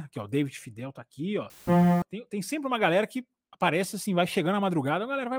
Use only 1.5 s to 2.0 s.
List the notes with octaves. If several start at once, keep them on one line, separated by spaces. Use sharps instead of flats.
F3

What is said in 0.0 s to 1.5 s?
Aqui, ó, David Fidel tá aqui, ó.